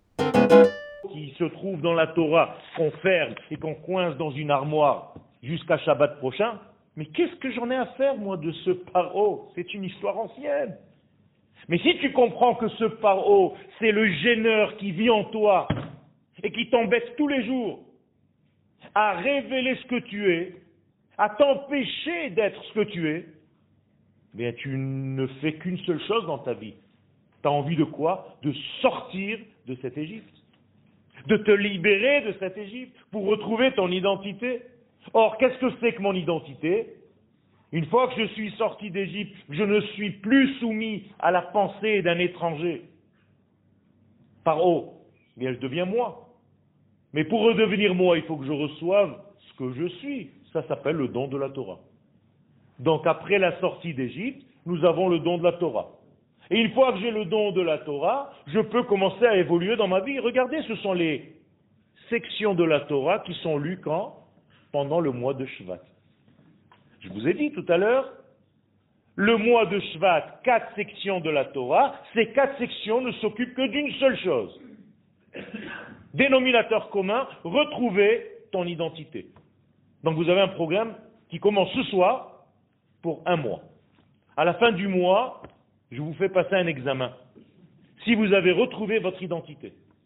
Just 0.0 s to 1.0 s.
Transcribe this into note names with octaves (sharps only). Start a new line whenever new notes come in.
D3 C4 A#4
C3 G#3 B3 C#4 E4 G#5
G#3 C#4 E4 F4 B4
D5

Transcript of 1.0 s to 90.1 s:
qui se trouve dans la Torah, qu'on ferme et qu'on coince dans une armoire jusqu'à Shabbat prochain, mais qu'est-ce que j'en ai à faire, moi, de ce Paro? C'est une histoire ancienne. Mais si tu comprends que ce Paro, c'est le gêneur qui vit en toi, et qui t'embête tous les jours à révéler ce que tu es, à t'empêcher d'être ce que tu es, bien tu ne fais qu'une seule chose dans ta vie. Tu as envie de quoi? De sortir de cette Égypte. De te libérer de cette Égypte pour retrouver ton identité. Or, qu'est-ce que c'est que mon identité? Une fois que je suis sorti d'Égypte, je ne suis plus soumis à la pensée d'un étranger. Par haut, bien je deviens moi. Mais pour redevenir moi, il faut que je reçoive ce que je suis. Ça s'appelle le don de la Torah. Donc après la sortie d'Égypte, nous avons le don de la Torah. Et une fois que j'ai le don de la Torah, je peux commencer à évoluer dans ma vie. Regardez, ce sont les sections de la Torah qui sont lues quand? Pendant le mois de Shvat. Je vous ai dit tout à l'heure, le mois de Shvat, quatre sections de la Torah, ces quatre sections ne s'occupent que d'une seule chose. Dénominateur commun, retrouver ton identité. Donc vous avez un programme qui commence ce soir pour un mois. À la fin du mois, je vous fais passer un examen. Si vous avez retrouvé votre identité,